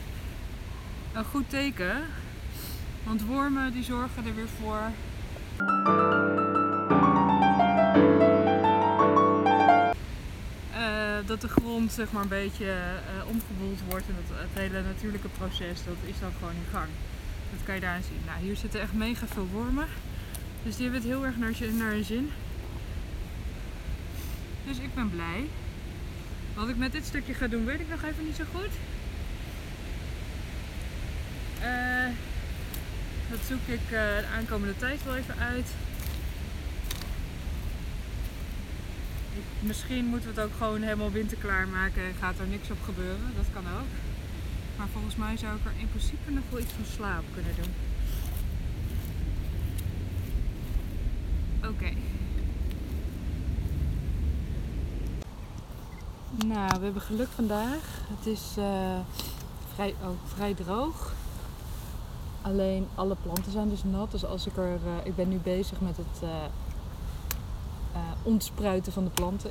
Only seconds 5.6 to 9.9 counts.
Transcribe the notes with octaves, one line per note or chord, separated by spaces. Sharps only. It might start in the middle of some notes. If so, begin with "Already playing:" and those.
Already playing: G3 C#4 F6
E6
G2 E3 A3 D4 D6
E6
F6
E6
E6
E6
E2 C#3 G3 D4 D6
C#6
A#5
A5
G5
F5
E5
G2 E3 A3 C#4 D5
E5
G5
A5
A#5
G2 E3 A3 D4 C#6
C#6
G5
A5
G5
F5